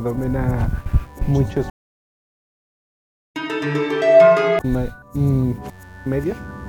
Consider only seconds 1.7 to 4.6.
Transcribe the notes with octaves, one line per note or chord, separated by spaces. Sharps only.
D#4
A4
D3
A4
G4
E5
F3
G#4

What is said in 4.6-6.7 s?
me- mm, medios.